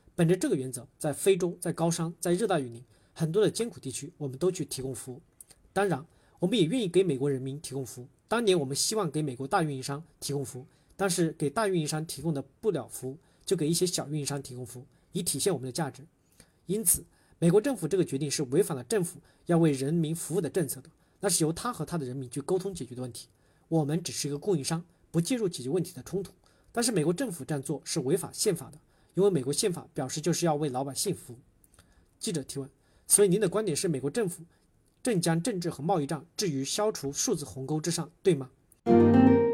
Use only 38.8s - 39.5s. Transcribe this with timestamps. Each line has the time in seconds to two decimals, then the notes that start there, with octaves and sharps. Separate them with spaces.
38.86 G2 D#3 G3 A#3 F4
39.00 D#4
39.14 C4
39.27 A#4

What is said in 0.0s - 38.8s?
本着这个原则，在非洲、在高山、在热带雨林很多的艰苦地区，我们都去提供服务。当然，我们也愿意给美国人民提供服务。”当年我们希望给美国大运营商提供服务，但是给大运营商提供的不了服务，就给一些小运营商提供服务，以体现我们的价值。因此，美国政府这个决定是违反了政府要为人民服务的政策的，那是由他和他的人民去沟通解决的问题。我们只是一个供应商，不介入解决问题的冲突。但是美国政府这样做是违反宪法的，因为美国宪法表示就是要为老百姓服务。记者提问：所以您的观点是美国政府？正将政治和贸易战置于消除数字鸿沟之上，对吗？